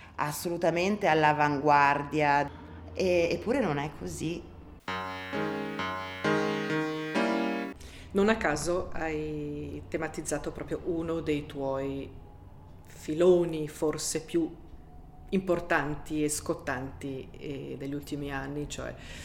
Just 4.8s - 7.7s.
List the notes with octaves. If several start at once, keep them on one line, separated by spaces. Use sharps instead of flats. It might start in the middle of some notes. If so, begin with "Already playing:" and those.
F#2
D#3 G#3 C#4
F#2
D#3 G#3 C#4
D#3
G3 A#3 C#4 E4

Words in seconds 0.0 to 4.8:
assolutamente all'avanguardia, e, eppure non è così.